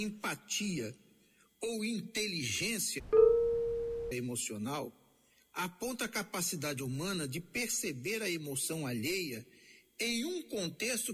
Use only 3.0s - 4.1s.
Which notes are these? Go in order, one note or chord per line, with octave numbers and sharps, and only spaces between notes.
A4
A#4